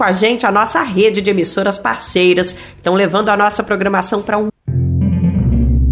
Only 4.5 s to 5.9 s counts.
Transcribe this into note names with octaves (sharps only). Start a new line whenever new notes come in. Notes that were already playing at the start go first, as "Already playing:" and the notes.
F2 C3
G3
F3
F3
C2 A#2 G3
A#3